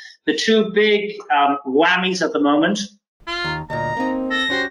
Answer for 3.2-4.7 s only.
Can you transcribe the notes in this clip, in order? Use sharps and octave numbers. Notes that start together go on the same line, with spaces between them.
F4
D#2 A#5
D2 A#2 D#5 A#5
A#3 C4 D#4
A4 A#6
C#4 F#4 G4 C5